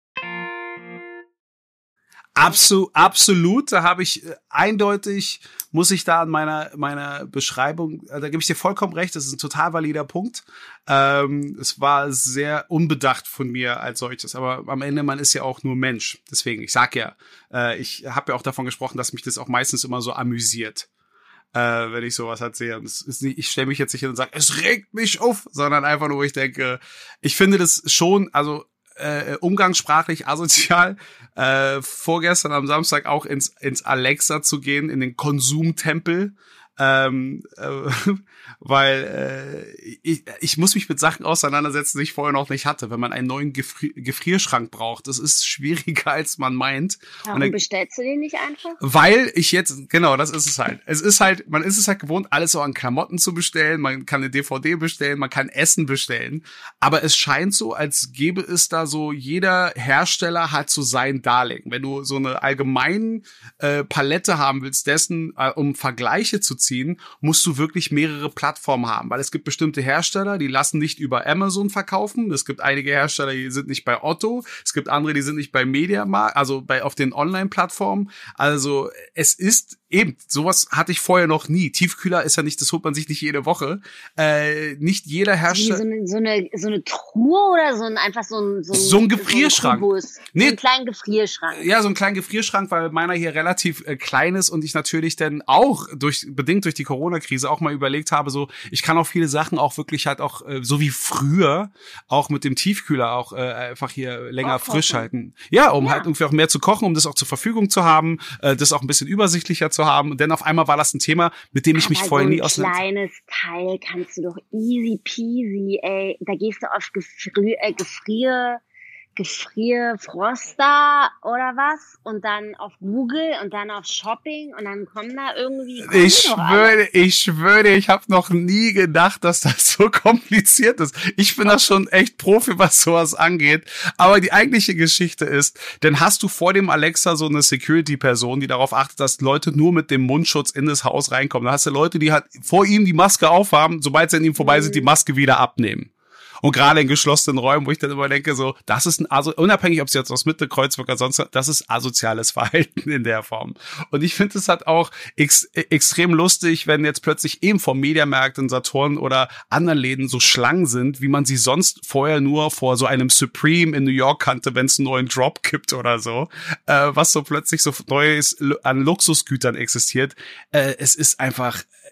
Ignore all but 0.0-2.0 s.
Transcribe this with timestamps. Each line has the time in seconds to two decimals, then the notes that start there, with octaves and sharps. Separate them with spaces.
0.17 C5
0.22 F3 A#3 F4 A#4
0.77 F3 A#3